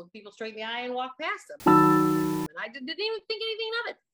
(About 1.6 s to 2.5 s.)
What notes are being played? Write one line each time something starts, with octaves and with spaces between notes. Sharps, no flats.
D#3 F#3 A5 B5 E6 A6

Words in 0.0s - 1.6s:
look people straight in the eye and walk past them.